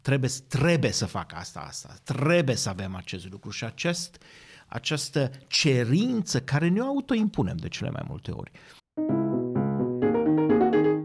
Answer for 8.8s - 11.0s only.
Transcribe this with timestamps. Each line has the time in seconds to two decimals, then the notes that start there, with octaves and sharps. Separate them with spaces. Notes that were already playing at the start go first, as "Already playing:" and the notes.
8.97 D#4
9.09 C#2 E4
9.32 B2
9.55 C#2
9.79 B2
10.02 D#2 G#4
10.14 A#4
10.26 D#3
10.38 A#4
10.49 D#2 G#4
10.61 F#4
10.73 D#3 G#4
10.84 G#4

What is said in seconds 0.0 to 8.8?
Trebuie, trebuie să fac asta, asta, trebuie să avem acest lucru și acest, această cerință care ne-o autoimpunem de cele mai multe ori.